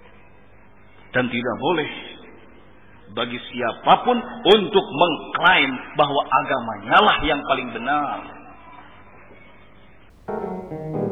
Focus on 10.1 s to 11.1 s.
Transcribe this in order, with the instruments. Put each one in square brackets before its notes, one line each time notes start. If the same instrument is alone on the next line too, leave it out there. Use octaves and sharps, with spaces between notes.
[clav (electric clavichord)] G#3 A3 F#4 A4 A#4 G5
F#3
D#3
A#2 G3 G#3 B3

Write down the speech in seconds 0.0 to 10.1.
Dan tidak boleh bagi siapa pun untuk mengklaim bahwa agamanya lah yang paling benar.